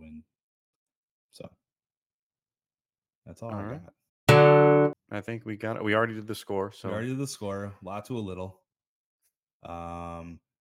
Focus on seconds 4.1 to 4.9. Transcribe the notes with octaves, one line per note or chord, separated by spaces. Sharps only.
D3 F#3